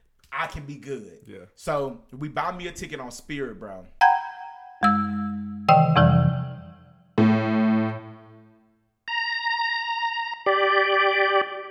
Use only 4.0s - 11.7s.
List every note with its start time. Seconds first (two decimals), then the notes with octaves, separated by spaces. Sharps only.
4.01 F#5 G5 A#5 B5 G6 G#6
4.81 F#2 G#3 E6
5.68 C3 D#3 E3 D#5 G5
5.96 F2 C3 E3 F3 G3
7.18 A2
9.08 A#5
10.46 G4 D5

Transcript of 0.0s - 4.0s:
I can be good." Yeah. So we buy me a ticket on Spirit, bro.